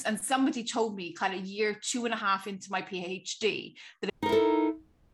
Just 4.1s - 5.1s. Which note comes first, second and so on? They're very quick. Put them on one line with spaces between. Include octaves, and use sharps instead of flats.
D#4 A#4 E4 A4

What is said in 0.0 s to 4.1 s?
And somebody told me kind of year two and a half into my PhD that